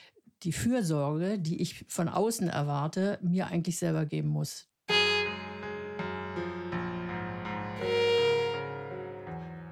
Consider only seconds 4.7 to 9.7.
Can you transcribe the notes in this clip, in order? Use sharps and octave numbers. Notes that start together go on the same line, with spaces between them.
F#2 G#4
G#3
G#3
F#2
F3
A#1
G#2
G#2
F#3 A#4
C#3
C#3
F#3
E2